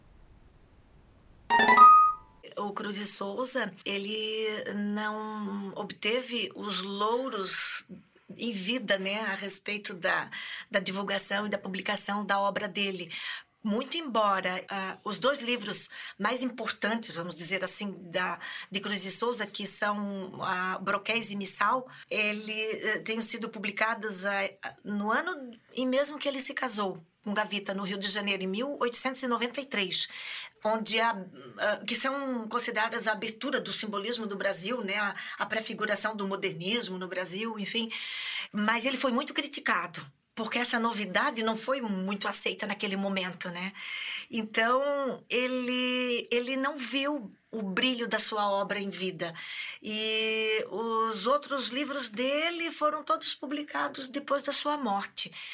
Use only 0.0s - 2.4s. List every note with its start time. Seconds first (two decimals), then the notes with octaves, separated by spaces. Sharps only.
1.50 A#5
1.59 A5
1.68 B5
1.77 D#6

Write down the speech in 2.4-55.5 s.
O Cruz e Souza, ele não obteve os louros em vida, né, a respeito da, da divulgação e da publicação da obra dele, muito embora uh, os dois livros mais importantes, vamos dizer assim, da, de Cruz de Souza, que são uh, Broquéis e Missal, ele uh, tenham sido publicados uh, no ano e mesmo que ele se casou com Gavita no Rio de Janeiro em 1893, onde a, que são consideradas a abertura do simbolismo do Brasil, né, a, a prefiguração do modernismo no Brasil, enfim. Mas ele foi muito criticado porque essa novidade não foi muito aceita naquele momento, né? Então ele ele não viu o brilho da sua obra em vida. E os outros livros dele foram todos publicados depois da sua morte.